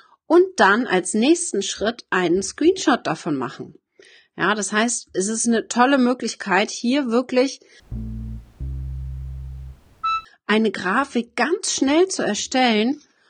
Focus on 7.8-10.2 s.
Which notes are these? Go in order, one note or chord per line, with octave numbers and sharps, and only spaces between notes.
A#1 A3
C2
E6